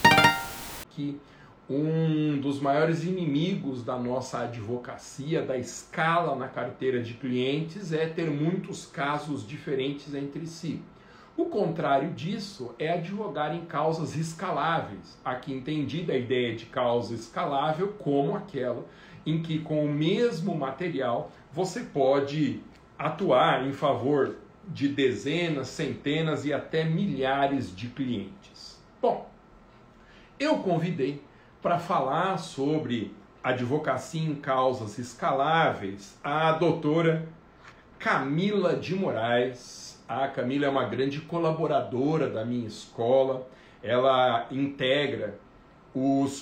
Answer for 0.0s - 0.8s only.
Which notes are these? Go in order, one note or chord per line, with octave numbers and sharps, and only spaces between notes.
A#5
G5
F5
A#5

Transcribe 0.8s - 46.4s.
que um dos maiores inimigos da nossa advocacia, da escala na carteira de clientes, é ter muitos casos diferentes entre si. O contrário disso é advogar em causas escaláveis. Aqui entendida a ideia de causa escalável como aquela em que com o mesmo material você pode atuar em favor de dezenas, centenas e até milhares de clientes. Bom, eu convidei para falar sobre advocacia em causas escaláveis, a doutora Camila de Moraes. A Camila é uma grande colaboradora da minha escola. Ela integra os